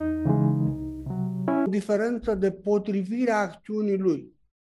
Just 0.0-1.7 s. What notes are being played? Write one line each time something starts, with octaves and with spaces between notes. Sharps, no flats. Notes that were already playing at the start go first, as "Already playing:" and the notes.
Already playing: E2 D#4
C#3 E3 G#3
C2
C3 F#3
C#4 E4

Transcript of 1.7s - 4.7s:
diferență de potrivire a acțiunii lui.